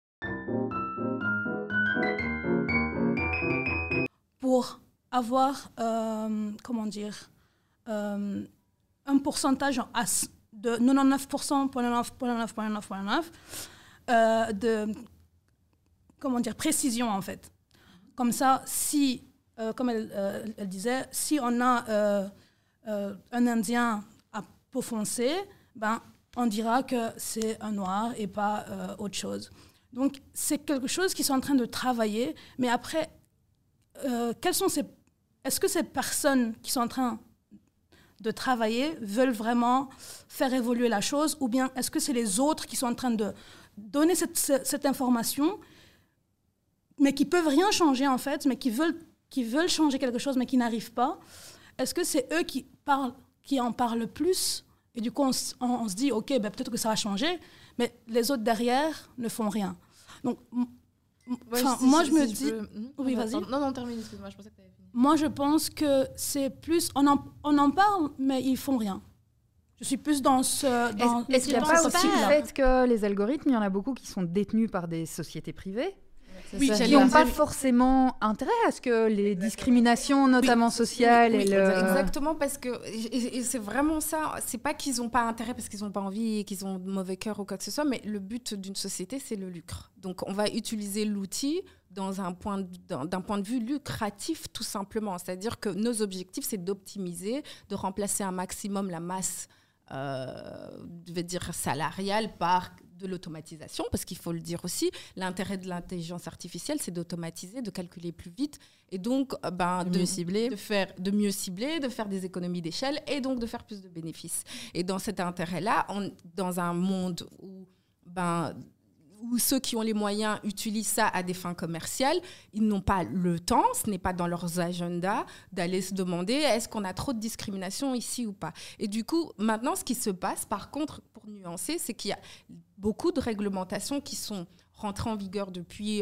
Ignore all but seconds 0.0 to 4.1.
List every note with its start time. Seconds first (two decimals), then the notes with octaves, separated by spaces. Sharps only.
0.22 C2 A6
0.47 A#2 G3 C4 D#4
0.71 C2 E6
0.96 A#2 G3 C4 D#4
1.21 G#2 F6
1.45 E3 G#3 B3 E4
1.70 G#2 F#6
1.86 G6
1.94 E3 G#3 B3 E4
2.03 B6
2.18 D#2 C7
2.43 C#3 F3 A#3 C#4
2.68 D#2 C#7
2.92 C#3 F3 A#3 C#4
3.17 E2 D7
3.33 D#7
3.42 C3 E3
3.50 D7
3.66 E2 D#7
3.90 C3 E3 D#7